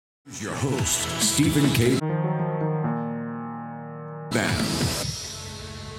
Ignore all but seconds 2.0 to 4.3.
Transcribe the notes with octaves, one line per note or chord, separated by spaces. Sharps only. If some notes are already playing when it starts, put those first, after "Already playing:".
Already playing: D#3
F3
F#3
F3
D#3
A#2